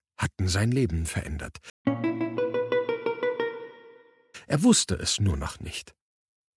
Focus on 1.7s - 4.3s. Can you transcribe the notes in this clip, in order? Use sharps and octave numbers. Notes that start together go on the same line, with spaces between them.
A#2 C#4
E4
E4
B4
B4
B4
A#4
A#4
B4
A#4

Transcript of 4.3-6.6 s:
Er wusste es nur noch nicht.